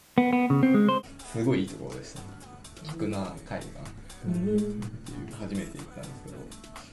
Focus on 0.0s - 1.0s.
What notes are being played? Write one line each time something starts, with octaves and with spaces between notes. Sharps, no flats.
B3
B3
C#3
C4
G#3
C5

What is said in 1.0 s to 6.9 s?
すごいいいところでしたね。菊名海岸っていう初めて行ったんですけど。